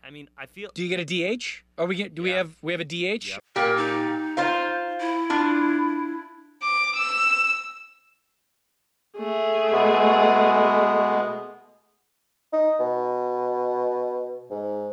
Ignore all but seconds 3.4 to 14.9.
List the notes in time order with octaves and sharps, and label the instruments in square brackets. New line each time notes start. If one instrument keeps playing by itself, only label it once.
[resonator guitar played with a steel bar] A#2 G4 [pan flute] A#4
[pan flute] D#4
[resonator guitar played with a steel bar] F4 C5 F5
[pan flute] E4
[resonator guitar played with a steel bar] D4 F4
[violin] D6
E6
[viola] A3 G#4
[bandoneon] B2 G#3 B3
[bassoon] D#4
B2
G#2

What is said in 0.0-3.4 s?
I mean, I feel. Do you get a DH? Are we get, do yeah. we have we have a DH yep.